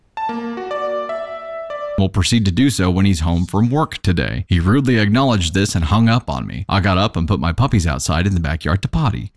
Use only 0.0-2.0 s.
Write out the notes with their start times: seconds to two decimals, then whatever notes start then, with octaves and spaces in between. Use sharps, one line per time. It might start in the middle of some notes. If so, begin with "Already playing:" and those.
0.17 A5
0.29 A#3
0.57 F#4
0.71 D5
1.09 E5
1.70 D5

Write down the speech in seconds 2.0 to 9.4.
will proceed to do so when he's home from work today. He rudely acknowledged this and hung up on me. I got up and put my puppies outside in the backyard to potty.